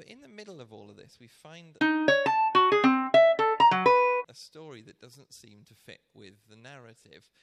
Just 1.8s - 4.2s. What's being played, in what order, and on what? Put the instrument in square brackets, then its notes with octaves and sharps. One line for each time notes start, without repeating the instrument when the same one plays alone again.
[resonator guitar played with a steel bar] D#4
C#5
A5
F#4
G#4
C4
E5
A4
A#5
F#3
B4